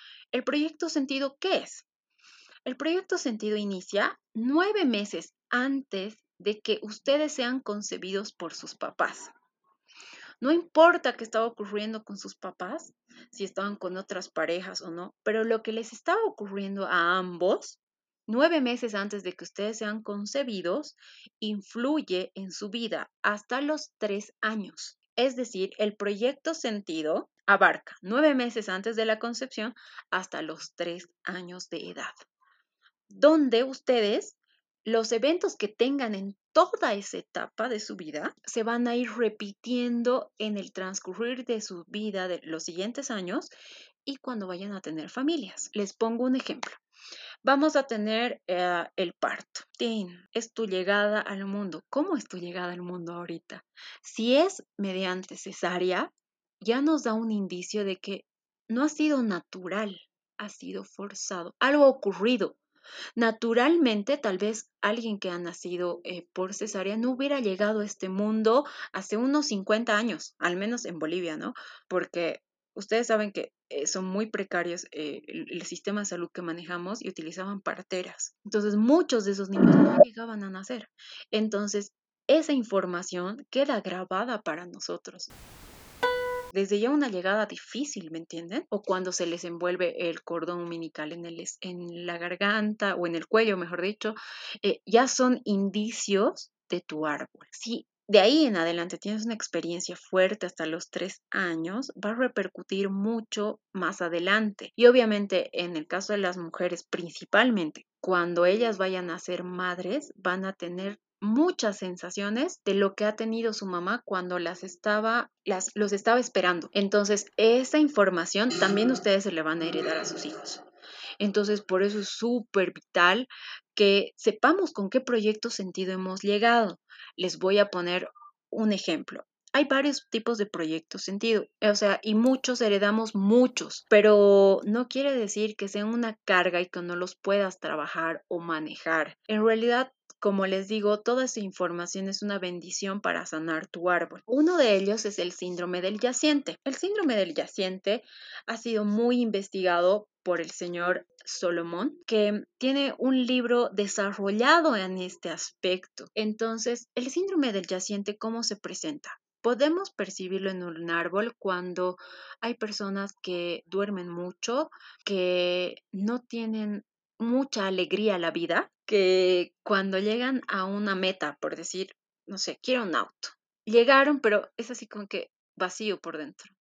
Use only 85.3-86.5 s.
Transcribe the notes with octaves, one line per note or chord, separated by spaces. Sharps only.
B4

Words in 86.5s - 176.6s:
Desde ya una llegada difícil, ¿me entienden? O cuando se les envuelve el cordón umbilical en, el, en la garganta o en el cuello, mejor dicho, eh, ya son indicios de tu árbol. Si de ahí en adelante tienes una experiencia fuerte hasta los tres años, va a repercutir mucho más adelante. Y obviamente en el caso de las mujeres principalmente, cuando ellas vayan a ser madres, van a tener muchas sensaciones de lo que ha tenido su mamá cuando las estaba, las, los estaba esperando. Entonces, esa información también ustedes se le van a heredar a sus hijos. Entonces, por eso es súper vital que sepamos con qué proyecto sentido hemos llegado. Les voy a poner un ejemplo. Hay varios tipos de proyectos sentido, o sea, y muchos heredamos muchos, pero no quiere decir que sean una carga y que no los puedas trabajar o manejar. En realidad, como les digo, toda esa información es una bendición para sanar tu árbol. Uno de ellos es el síndrome del yaciente. El síndrome del yaciente ha sido muy investigado por el señor Solomón, que tiene un libro desarrollado en este aspecto. Entonces, el síndrome del yaciente, ¿cómo se presenta? Podemos percibirlo en un árbol cuando hay personas que duermen mucho, que no tienen mucha alegría la vida, que cuando llegan a una meta, por decir, no sé, quiero un auto, llegaron, pero es así como que vacío por dentro.